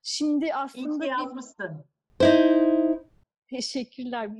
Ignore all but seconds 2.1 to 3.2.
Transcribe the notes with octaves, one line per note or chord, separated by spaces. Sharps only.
D#4 E4 C5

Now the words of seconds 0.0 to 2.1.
Şimdi İyi aslında bir- yazmışsın.